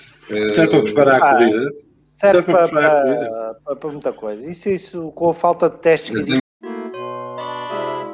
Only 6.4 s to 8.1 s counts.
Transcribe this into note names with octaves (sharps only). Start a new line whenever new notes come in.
A3 A#3 E4 F#4
B2 C#5 C6
D4 D#5 B5 C#6
C3 G#3 E4 F#4 G#4 D5 E5 F5